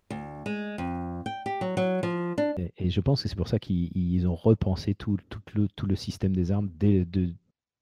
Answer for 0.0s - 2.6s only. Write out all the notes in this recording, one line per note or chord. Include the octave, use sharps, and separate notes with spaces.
D2
G#3
F2
G5
G4
F#3
F#3
F3
D4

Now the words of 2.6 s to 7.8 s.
et, je pense que c'est pour ça qu'ils ont repensé tout, tout, le, tout le système des armes de,